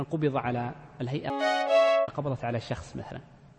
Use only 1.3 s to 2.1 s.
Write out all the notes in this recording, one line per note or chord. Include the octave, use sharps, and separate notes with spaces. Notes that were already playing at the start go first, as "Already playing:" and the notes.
Already playing: C#4 G#4
D#5 F#5
C#5 E5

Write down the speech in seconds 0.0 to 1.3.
قبض على الهيئة